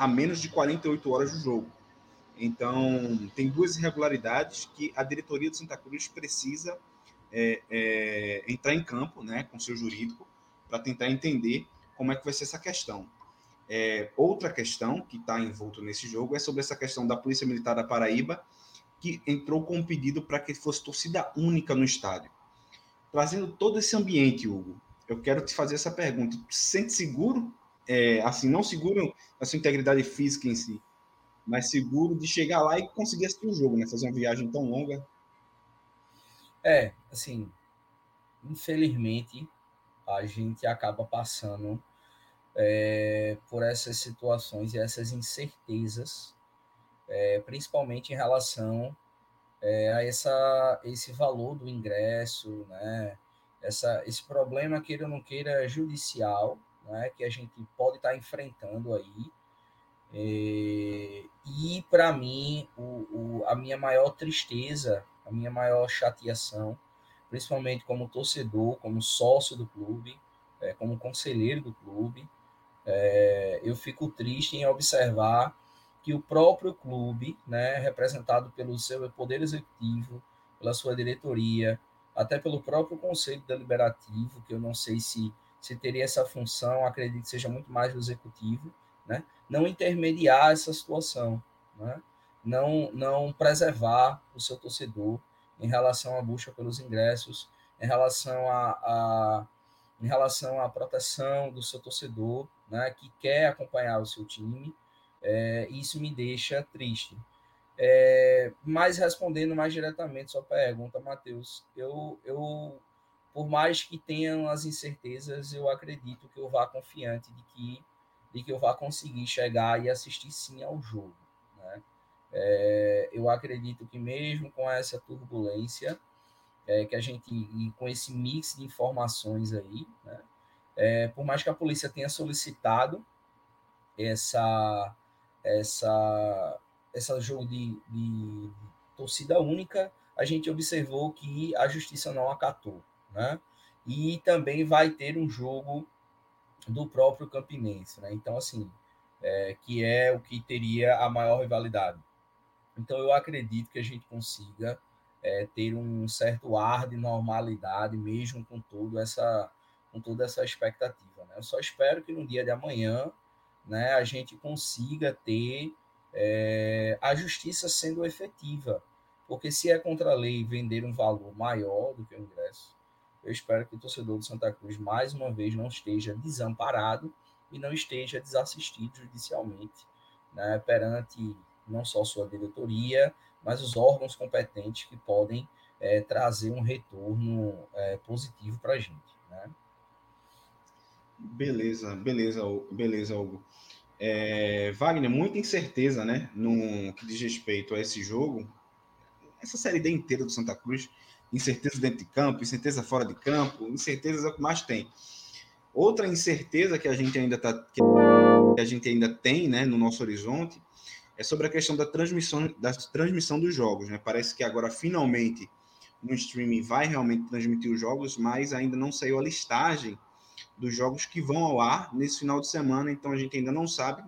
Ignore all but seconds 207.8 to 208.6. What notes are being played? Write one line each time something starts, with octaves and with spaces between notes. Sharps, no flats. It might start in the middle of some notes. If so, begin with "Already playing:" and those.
Already playing: G#2 F3 A#3
D4 D5